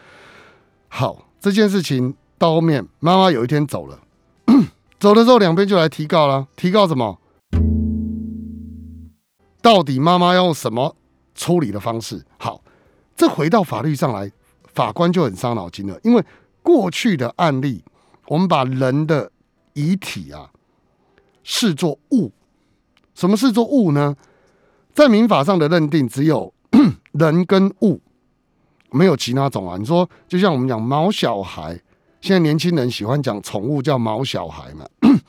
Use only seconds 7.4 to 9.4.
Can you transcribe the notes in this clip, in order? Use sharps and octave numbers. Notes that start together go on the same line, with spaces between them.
E2 A3